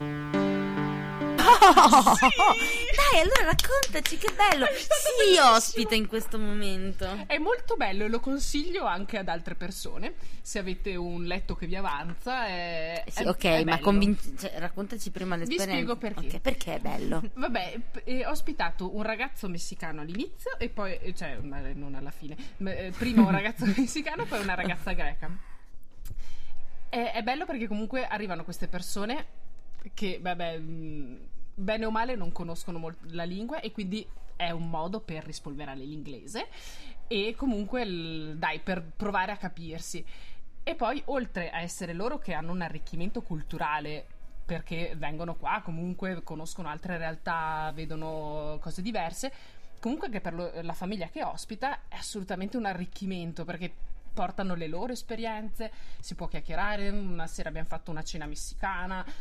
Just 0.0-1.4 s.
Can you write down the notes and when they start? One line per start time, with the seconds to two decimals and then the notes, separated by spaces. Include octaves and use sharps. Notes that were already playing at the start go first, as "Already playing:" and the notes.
Already playing: D3
0.34 G3 D4
0.77 D3
1.21 D4